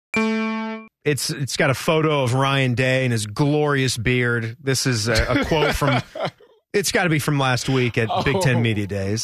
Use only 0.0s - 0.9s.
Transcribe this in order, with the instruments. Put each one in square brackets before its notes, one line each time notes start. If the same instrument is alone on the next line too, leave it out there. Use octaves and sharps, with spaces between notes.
[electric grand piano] A3 D7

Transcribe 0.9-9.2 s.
It's it's got a photo of Ryan Day and his glorious beard. This is a, a quote from it's got to be from last week at Big Ten oh, Media Days.